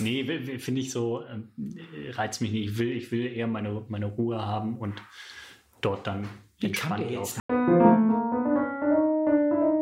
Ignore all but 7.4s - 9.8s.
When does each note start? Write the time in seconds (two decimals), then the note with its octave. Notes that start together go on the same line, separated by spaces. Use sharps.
7.49 B3
7.67 F3
7.80 A#3
7.85 A3
8.09 A#3
8.32 B3
8.45 D4
8.56 C#4
8.82 D4
8.91 D#4
9.27 D4
9.51 E4
9.61 D#4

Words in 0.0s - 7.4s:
Nee, finde ich so, ähm, reizt mich nicht. Ich will, ich will eher meine, meine Ruhe haben und dort dann Wie kam entspannt der jetzt laufen.